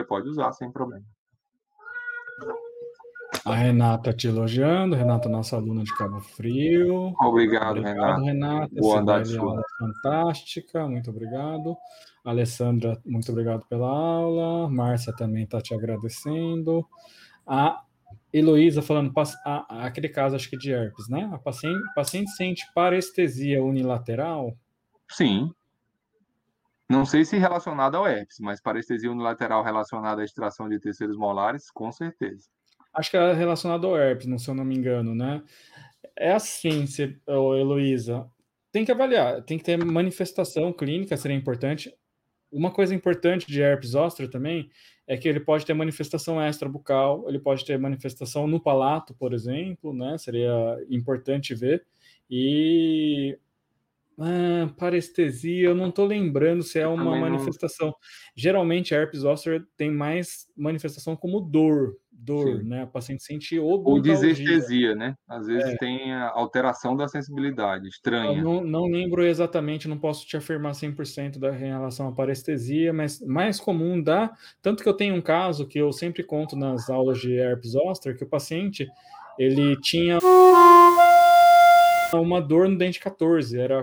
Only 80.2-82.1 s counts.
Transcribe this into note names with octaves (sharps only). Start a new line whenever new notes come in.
F#4
F4
F5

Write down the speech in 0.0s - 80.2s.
pode usar sem problema. A Renata te elogiando, Renata, nossa aluna de Cabo Frio. Obrigado, obrigado Renata. Renata. Boa noite. Aula fantástica, muito obrigado. Alessandra, muito obrigado pela aula. Márcia também está te agradecendo. A Heloísa falando, a, aquele caso, acho que de herpes, né? A paciente, paciente sente parestesia unilateral? Sim. Não sei se relacionado ao herpes, mas parestesia unilateral relacionada à extração de terceiros molares, com certeza. Acho que é relacionado ao herpes, se eu não me engano, né? É assim, se, Heloísa, tem que avaliar, tem que ter manifestação clínica, seria importante. Uma coisa importante de herpes zoster também é que ele pode ter manifestação extrabucal, ele pode ter manifestação no palato, por exemplo, né? Seria importante ver. E ah, parestesia, eu não estou lembrando se é uma manifestação. Não... Geralmente, a herpes zoster tem mais manifestação como dor, dor, Sim. né? O paciente sente Ou desestesia, né? Às vezes é. tem alteração da sensibilidade, estranha. Eu não, não lembro exatamente, não posso te afirmar 100% da, em relação à parestesia, mas mais comum dá, tanto que eu tenho um caso que eu sempre conto nas aulas de herpes zoster, que o paciente ele tinha